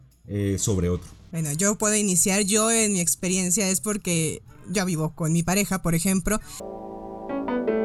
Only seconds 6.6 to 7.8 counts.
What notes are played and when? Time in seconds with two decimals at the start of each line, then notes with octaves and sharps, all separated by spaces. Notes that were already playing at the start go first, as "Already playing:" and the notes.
Already playing: A1 A2 G3
7.29 C#4
7.48 B3
7.68 A3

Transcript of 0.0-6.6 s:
eh, sobre otro. Bueno, yo puedo iniciar. Yo en mi experiencia es porque yo vivo con mi pareja, por ejemplo,